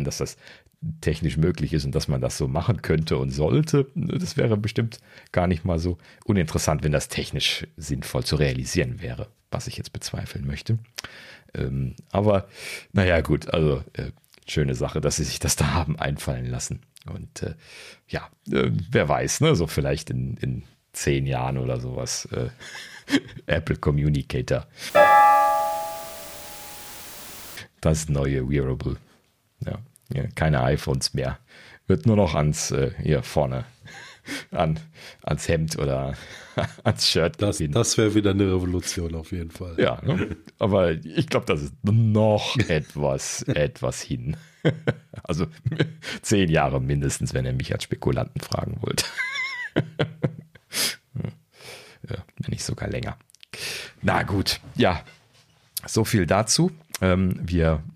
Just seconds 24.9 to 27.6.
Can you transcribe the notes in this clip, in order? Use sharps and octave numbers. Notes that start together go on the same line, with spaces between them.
D5 E5 G#5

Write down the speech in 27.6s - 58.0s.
das neue Wearable. Ja, keine iPhones mehr. Wird nur noch ans äh, hier vorne an, ans Hemd oder ans Shirt. Das, das wäre wieder eine Revolution auf jeden Fall. Ja, ne? aber ich glaube, das ist noch etwas, etwas hin. Also zehn Jahre mindestens, wenn ihr mich als Spekulanten fragen wollt. Ja, wenn nicht sogar länger. Na gut, ja, so viel dazu. Ähm, wir